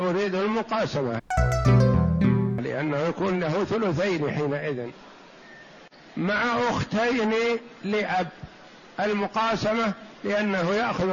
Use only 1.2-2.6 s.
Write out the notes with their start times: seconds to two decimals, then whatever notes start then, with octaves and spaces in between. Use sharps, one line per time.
1.30 F#5
1.37 B1 E5
1.52 E5
1.65 B2 G3 B3 D5
1.80 C5
1.94 E2
2.21 B2 G3